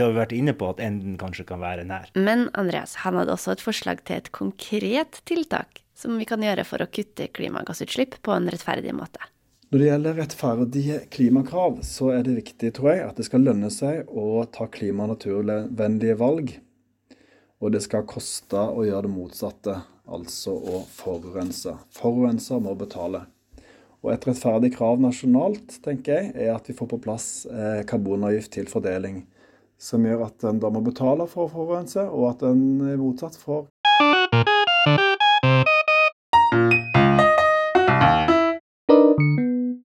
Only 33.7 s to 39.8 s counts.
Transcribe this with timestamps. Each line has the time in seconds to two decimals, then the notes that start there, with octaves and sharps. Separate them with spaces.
33.85 G#5
34.00 D4
34.13 F#4
34.32 A#2
34.47 G#4
34.67 F5
34.86 D3
34.98 G4
35.20 G#5
35.43 C3
35.66 D#5
35.88 D#5
36.33 A#5
36.52 A#2
36.71 D#7
36.94 C#2
37.19 D#5
37.38 D#5
37.75 F#4
37.88 C2
38.01 D#2
38.28 E4
38.89 D4 D#4 A#4 B4 D5 D#5
39.18 D3 C#7
39.38 B3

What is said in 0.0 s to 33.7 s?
har jo vært inne på at enden kanskje kan være nær. Men Andreas, han hadde også et forslag til et konkret tiltak som vi kan gjøre for å kutte klimagassutslipp på en rettferdig måte. Når det gjelder rettferdige klimakrav, så er det viktig, tror jeg, at det skal lønne seg å ta klima- og naturvennlige valg. Og det skal koste å gjøre det motsatte, altså å forurense. Forurenser må betale. Og et rettferdig krav nasjonalt, tenker jeg, er at vi får på plass eh, karbonavgift til fordeling. Som gjør at en da må betale for å forurense, og at en i motsatt får